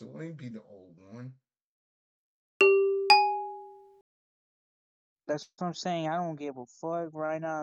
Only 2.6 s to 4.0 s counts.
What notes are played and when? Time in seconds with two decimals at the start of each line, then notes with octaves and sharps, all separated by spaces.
2.61 G4
3.10 G#5